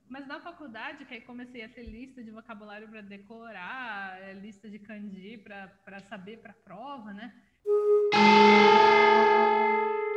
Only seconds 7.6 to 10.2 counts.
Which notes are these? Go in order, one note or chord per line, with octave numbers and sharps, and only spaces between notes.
G#4
G#3 G#4 A4
A3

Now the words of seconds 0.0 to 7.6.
Mas na faculdade, que aí comecei a ter lista de vocabulário para decorar, é, lista de kanji para saber para prova, né?